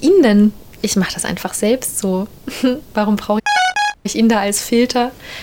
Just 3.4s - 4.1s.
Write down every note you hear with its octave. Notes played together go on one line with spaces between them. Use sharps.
G#5
F#5
G#5